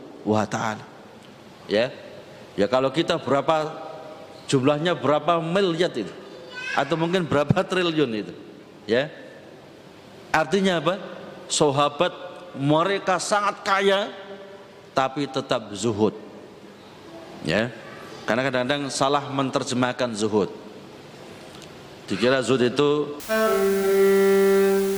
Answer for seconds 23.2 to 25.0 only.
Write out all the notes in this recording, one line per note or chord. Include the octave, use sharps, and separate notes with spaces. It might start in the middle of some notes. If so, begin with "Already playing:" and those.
A3
G3
G3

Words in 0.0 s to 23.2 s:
wa taala. Ya. Ya kalau kita berapa jumlahnya berapa miliar itu atau mungkin berapa triliun itu. Ya. Artinya apa? Sahabat mereka sangat kaya tapi tetap zuhud. Ya. Karena kadang-kadang salah menerjemahkan zuhud. Dikira zuhud itu